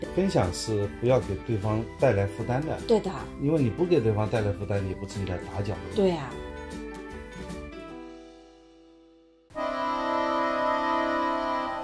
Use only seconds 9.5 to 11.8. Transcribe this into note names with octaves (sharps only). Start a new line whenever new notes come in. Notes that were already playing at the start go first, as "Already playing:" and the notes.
C4 D4 E4 D#5